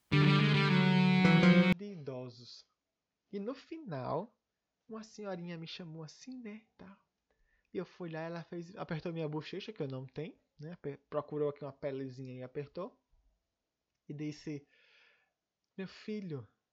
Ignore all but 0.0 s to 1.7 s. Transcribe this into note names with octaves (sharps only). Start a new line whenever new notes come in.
D3 G3
F#3
G3
G#3
G3
F#3
E3
F3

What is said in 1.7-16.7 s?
de idosos. E no final, uma senhorinha me chamou assim, né, tal. E eu fui lá, ela fez, apertou minha bochecha, que eu não tenho, né? Procurou aqui uma pelezinha e apertou. E disse: Meu filho,